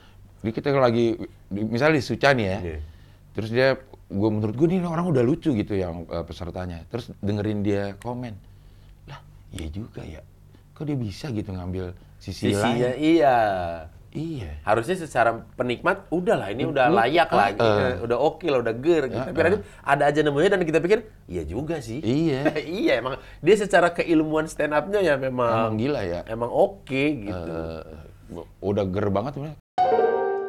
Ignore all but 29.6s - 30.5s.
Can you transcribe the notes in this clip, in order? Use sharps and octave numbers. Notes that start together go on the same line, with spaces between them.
F#5
C5
A#4
G4